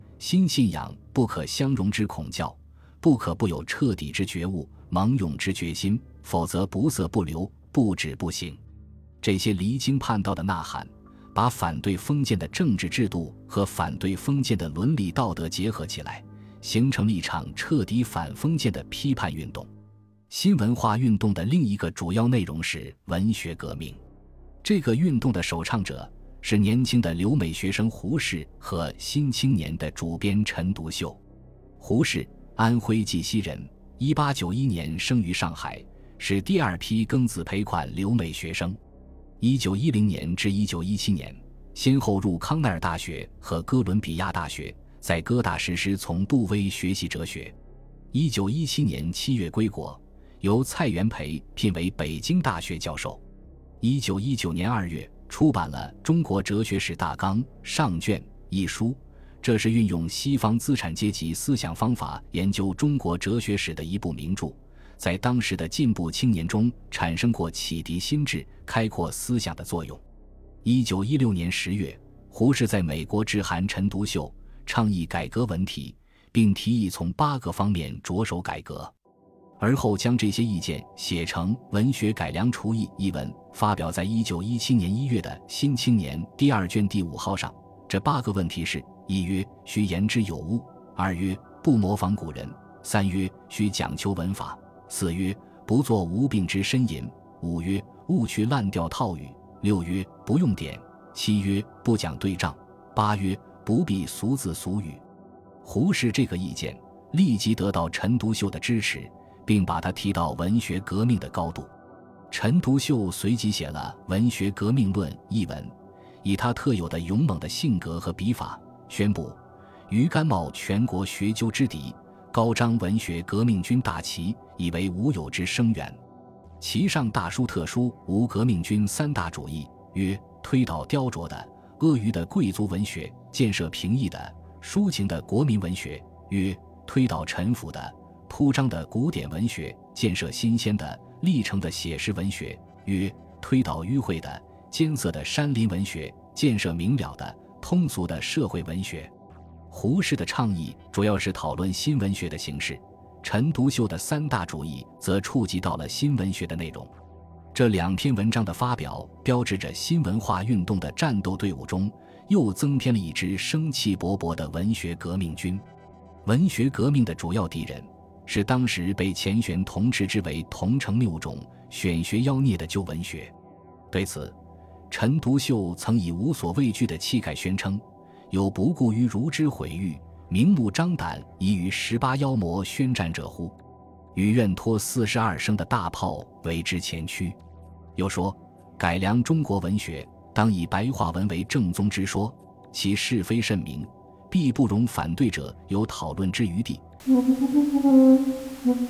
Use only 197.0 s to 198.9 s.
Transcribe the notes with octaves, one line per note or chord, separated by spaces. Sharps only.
C4
B3
C4
C#4
D4
C#4
C#4
C4
B3